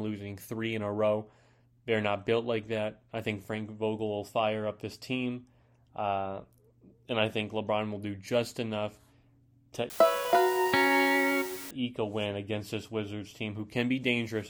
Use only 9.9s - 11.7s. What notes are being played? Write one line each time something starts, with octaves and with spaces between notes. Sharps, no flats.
B4 C#5 E5
F#4 B4 F5 A#5
C#4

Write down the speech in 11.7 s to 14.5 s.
eke a win against this Wizards team who can be dangerous